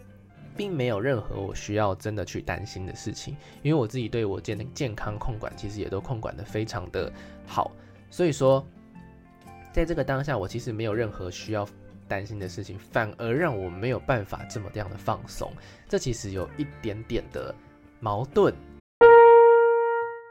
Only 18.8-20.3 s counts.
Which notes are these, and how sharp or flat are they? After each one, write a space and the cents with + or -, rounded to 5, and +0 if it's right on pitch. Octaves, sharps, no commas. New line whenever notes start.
A#4 +0